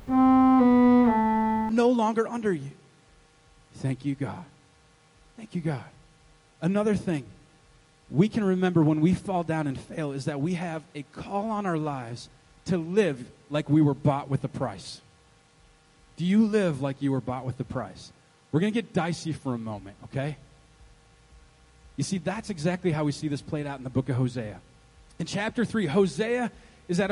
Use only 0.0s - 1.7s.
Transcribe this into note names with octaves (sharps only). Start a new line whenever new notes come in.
C4
B3
A3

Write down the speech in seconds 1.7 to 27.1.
no longer under you. Thank you, God. Thank you, God. Another thing we can remember when we fall down and fail is that we have a call on our lives to live like we were bought with a price. Do you live like you were bought with the price? We're going to get dicey for a moment, okay? You see, that's exactly how we see this played out in the book of Hosea. In chapter 3, Hosea is at